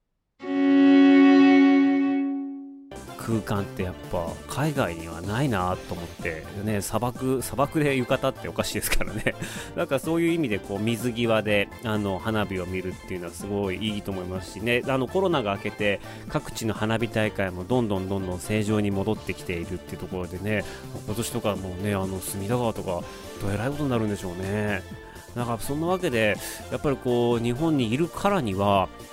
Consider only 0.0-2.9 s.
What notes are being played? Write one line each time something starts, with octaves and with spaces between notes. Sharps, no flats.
C#4 F#4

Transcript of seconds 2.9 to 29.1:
空間ってやっぱ海外にはないなと思ってね砂漠砂漠で浴衣っておかしいですからね。なんかそういう意味でこう水際であの花火を見るっていうのはすごいいいと思いますしね。あのコロナが明けて各地の花火大会もどんどんどんどん正常に戻ってきているっていうところでね今年とかもねあの隅田川とかどえらいことになるんでしょうね。だかそんなわけでやっぱりこう日本にいるからには